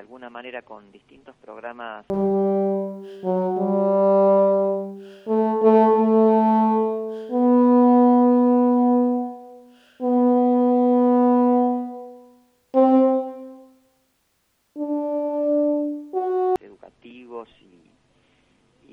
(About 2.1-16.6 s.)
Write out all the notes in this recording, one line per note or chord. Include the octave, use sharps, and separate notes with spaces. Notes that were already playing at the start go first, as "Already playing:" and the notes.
Already playing: G3
F#3
G3
A3
A3
A3
B3
B3
C4
D4
F#4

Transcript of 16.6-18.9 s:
educativos y,